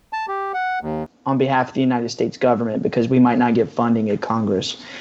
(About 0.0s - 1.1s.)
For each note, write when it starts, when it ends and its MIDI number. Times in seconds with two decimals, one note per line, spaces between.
0.13 0.26 81
0.28 0.52 67
0.54 0.79 78
0.81 1.03 39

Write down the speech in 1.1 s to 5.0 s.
on behalf of the United States government because we might not get funding at Congress.